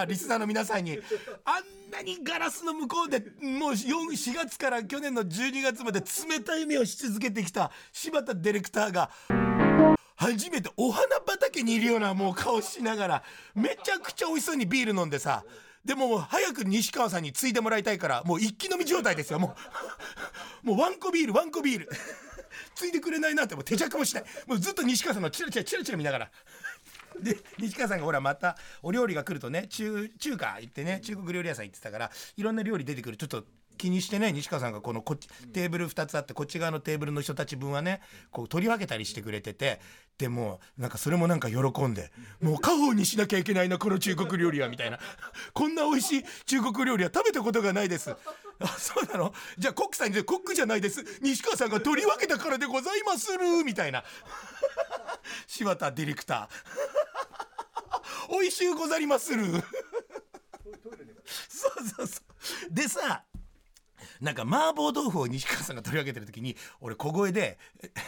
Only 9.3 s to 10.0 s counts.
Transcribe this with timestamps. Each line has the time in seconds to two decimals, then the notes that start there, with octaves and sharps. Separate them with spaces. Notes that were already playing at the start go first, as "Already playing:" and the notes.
Already playing: B2 G3 A#3
9.59 D#3 G#3 C#4 F4
9.79 D#4